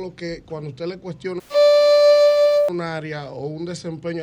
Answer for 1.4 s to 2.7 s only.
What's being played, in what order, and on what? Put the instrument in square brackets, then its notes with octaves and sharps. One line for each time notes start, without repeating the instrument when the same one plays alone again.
[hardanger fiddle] D5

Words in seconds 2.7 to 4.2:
un área o un desempeño